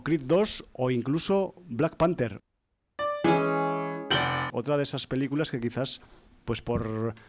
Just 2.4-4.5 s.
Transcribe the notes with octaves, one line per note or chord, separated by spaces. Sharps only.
D5
E3 G#3 C#4
F1 D5 F#5 G5 F#7 G7